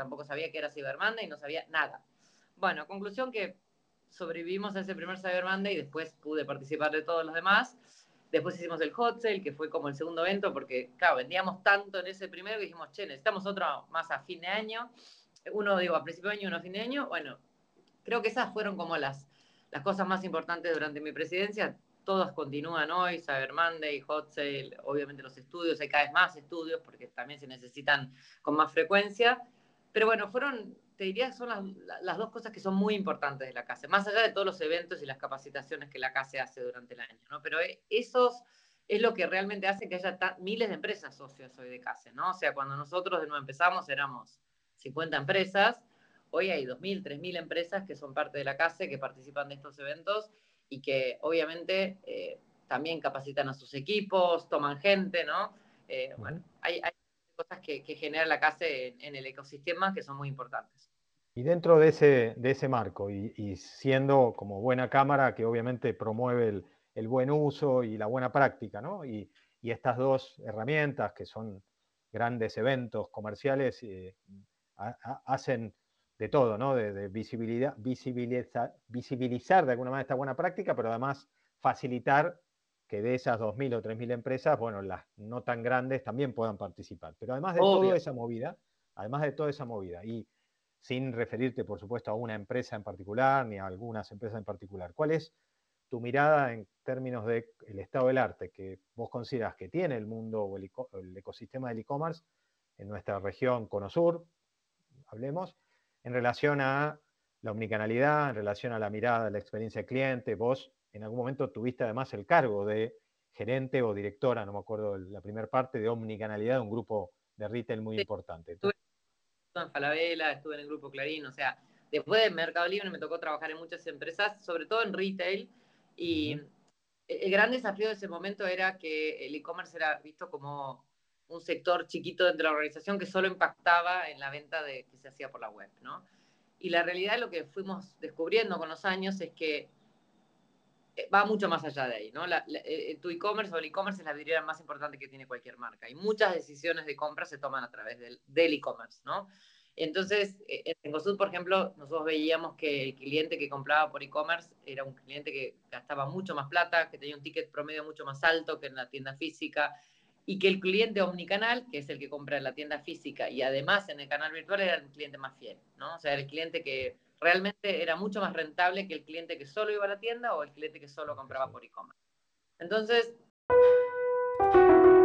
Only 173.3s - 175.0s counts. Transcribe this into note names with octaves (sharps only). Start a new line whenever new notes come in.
B4
G4
F#4
E4
F#4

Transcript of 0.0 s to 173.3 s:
tampoco sabía que era Cyber Monday y no sabía nada. Bueno, conclusión que sobrevivimos a ese primer Cyber Monday y después pude participar de todos los demás. Después hicimos el hot sale, que fue como el segundo evento, porque, claro, vendíamos tanto en ese primero que dijimos, che, necesitamos otro más a fin de año. Uno, digo, a principio de año, uno a fin de año. Bueno, creo que esas fueron como las, las cosas más importantes durante mi presidencia. Todas continúan hoy, Cyber Monday, Hot Sale, obviamente los estudios, hay cada vez más estudios porque también se necesitan con más frecuencia. Pero bueno, fueron te diría que son las, dos cosas que son muy importantes de la CASE, más allá de todos los eventos y las capacitaciones que la CASE hace durante el año, ¿no? Pero esos es lo que realmente hace que haya miles de empresas socios hoy de CASE, ¿no? O sea, cuando nosotros de nuevo empezamos éramos 50 empresas, hoy hay 2.000, 3.000 empresas que son parte de la CASE, que participan de estos eventos y que obviamente eh, también capacitan a sus equipos, toman gente, ¿no? Eh, bueno, hay cosas que, genera la casa en, el ecosistema que son muy importantes. Y dentro de ese, de ese marco, y, siendo como buena cámara que obviamente promueve el, buen uso y la buena práctica, ¿no? Y, estas dos herramientas que son grandes eventos comerciales eh, hacen de todo, ¿no? De, visibilidad, visibilizar, visibilizar de alguna manera esta buena práctica, pero además facilitar que de esas 2.000 o 3.000 empresas, bueno, las no tan grandes también puedan participar. Pero además de toda esa movida, además de toda esa movida, y sin referirte, por supuesto, a una empresa en particular ni a algunas empresas en particular, ¿cuál es tu mirada en términos del estado del arte que vos consideras que tiene el mundo o el, el ecosistema del e-commerce en nuestra región Conosur, hablemos, en relación a la omnicanalidad, en relación a la mirada, la experiencia del cliente, vos en algún momento tuviste además el cargo de gerente o directora, no me acuerdo la primera parte, de omnicanalidad de un grupo de retail muy importante. Estuve en Falabella, estuve en el grupo Clarín, o sea, después de Mercado Libre me tocó trabajar en muchas empresas, sobre todo en retail, y el gran desafío de ese momento era que el e-commerce era visto como un sector chiquito dentro de la organización que solo impactaba en la venta de, que se hacía por la web, ¿no? Y la realidad, lo que fuimos descubriendo con los años es que eh, va mucho más allá de ahí, ¿no? Eh, eh, tu e-commerce o el e-commerce es la vidriera más importante que tiene cualquier marca y muchas decisiones de compra se toman a través del, e-commerce, ¿no? Entonces, en Cosud, por ejemplo, nosotros veíamos que el cliente que compraba por e-commerce era un cliente que gastaba mucho más plata, que tenía un ticket promedio mucho más alto que en la tienda física, y que el cliente omnicanal, que es el que compra en la tienda física y además en el canal virtual, era el cliente más fiel, ¿no? O sea, el cliente que realmente era mucho más rentable que el cliente que solo iba a la tienda o el cliente que solo compraba por e-commerce. Entonces,